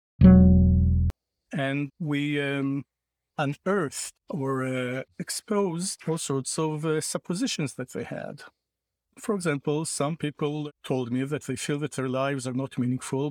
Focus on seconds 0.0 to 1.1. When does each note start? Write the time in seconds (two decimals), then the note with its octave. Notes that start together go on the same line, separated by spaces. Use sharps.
0.21 E1 F#3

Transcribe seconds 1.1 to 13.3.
And we um, unearthed or uh, exposed all sorts of uh, suppositions that they had. For example, some people told me that they feel that their lives are not meaningful